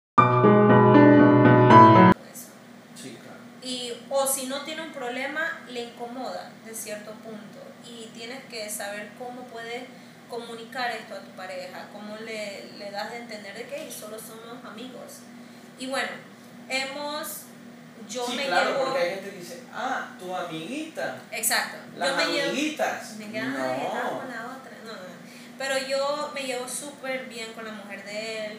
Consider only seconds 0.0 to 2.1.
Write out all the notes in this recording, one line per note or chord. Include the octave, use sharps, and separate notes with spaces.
B2 D6
G#3
B2
D4
B2
B2
A2 B5
F#3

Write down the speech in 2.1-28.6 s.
con eso. Sí, claro. Y, o si no tiene un problema, le incomoda de cierto punto. Y tienes que saber cómo puedes comunicar esto a tu pareja, cómo le, le das de entender de que solo somos amigos. Y bueno, hemos, yo sí, me claro, llevo... porque hay gente que dice, ah, tu amiguita. Exacto. Las yo me llevo... amiguitas. Me queda "Ay, estaba no. con la otra. No, no. Pero yo me llevo súper bien con la mujer de él.